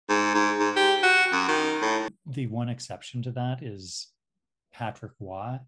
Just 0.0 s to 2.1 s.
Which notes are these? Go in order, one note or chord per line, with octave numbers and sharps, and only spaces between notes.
G#2
G#2
G#2
G4
F#4
F#2
D#3
A2